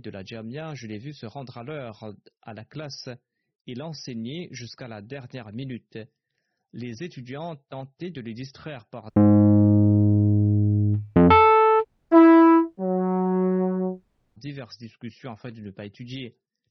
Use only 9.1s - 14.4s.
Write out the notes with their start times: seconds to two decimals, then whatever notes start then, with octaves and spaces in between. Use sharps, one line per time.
9.16 G#2
11.16 F2
11.30 A4
12.13 E4
12.80 F#3